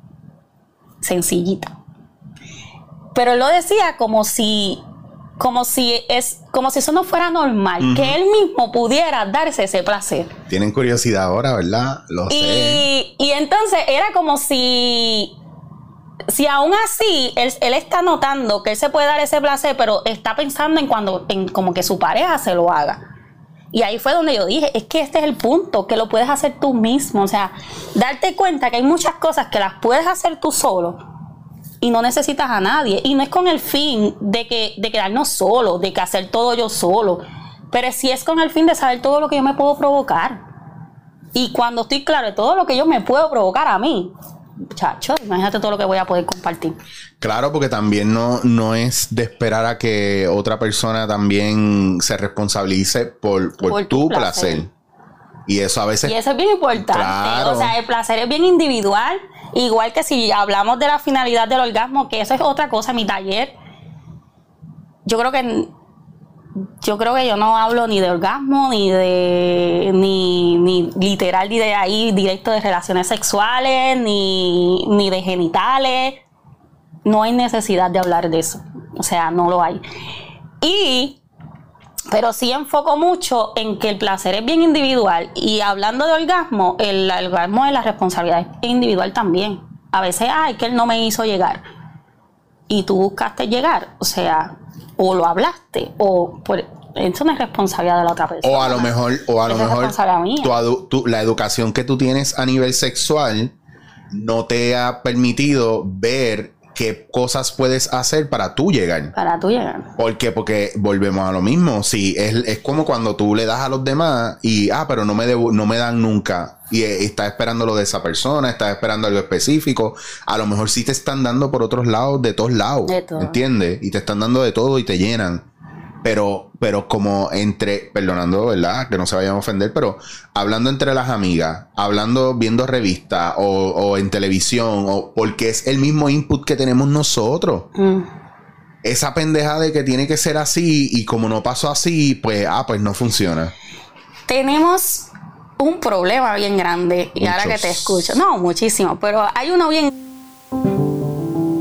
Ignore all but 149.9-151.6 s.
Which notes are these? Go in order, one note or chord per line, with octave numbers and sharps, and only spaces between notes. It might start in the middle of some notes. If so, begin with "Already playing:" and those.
Already playing: C4
C4
G3
D3
D3
E3
E3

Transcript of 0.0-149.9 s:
sencillita. Pero él lo decía como si como si es como si eso no fuera normal, que él mismo pudiera darse ese placer. Tienen curiosidad ahora, ¿verdad? Lo sé. Y, y entonces era como si, si aún así él, él está notando que él se puede dar ese placer, pero está pensando en cuando, en como que su pareja se lo haga. Y ahí fue donde yo dije, es que este es el punto, que lo puedes hacer tú mismo. O sea, darte cuenta que hay muchas cosas que las puedes hacer tú solo y no necesitas a nadie. Y no es con el fin de, que, de quedarnos solos, de que hacer todo yo solo. Pero sí es con el fin de saber todo lo que yo me puedo provocar. Y cuando estoy claro de todo lo que yo me puedo provocar a mí, chacho, imagínate todo lo que voy a poder compartir. Claro, porque también no, no es de esperar a que otra persona también se responsabilice por, por, Por tu tu placer. placer. Y eso a veces Y eso es bien importante. Claro. O sea, el placer es bien individual. Igual que si hablamos de la finalidad del orgasmo, que eso es otra cosa. Mi taller, yo creo que yo creo que yo no hablo ni de orgasmo, ni de ni, ni literal, ni de ahí directo de relaciones sexuales, ni, ni de genitales. No hay necesidad de hablar de eso. O sea, no lo hay. Y pero sí enfoco mucho en que el placer es bien individual y hablando de orgasmo, el, el orgasmo es la responsabilidad individual también. A veces, ay, que él no me hizo llegar y tú buscaste llegar, o sea, o lo hablaste o por, eso no es responsabilidad de la otra persona. O a lo mejor, o a lo mejor tu tu- la educación que tú tienes a nivel sexual no te ha permitido ver qué cosas puedes hacer para tú llegar. para tú llegar. ¿Por qué? Porque volvemos a lo mismo. Sí, es, es como cuando tú le das a los demás y, ah, pero no me, devu- no me dan nunca. Y eh, estás esperando lo de esa persona, estás esperando algo específico. A lo mejor sí te están dando por otros lados, de todos lados. De todo. ¿Entiendes? Y te están dando de todo y te llenan. Pero, pero como entre, perdonando, ¿verdad? Que no se vayan a ofender, pero hablando entre las amigas, hablando, viendo revistas o, o en televisión, o porque es el mismo input que tenemos nosotros Mm. esa pendeja de que tiene que ser así y como no pasó así, pues, ah, pues no funciona. Tenemos un problema bien grande y ahora que te escucho, no, muchísimo, pero hay uno bien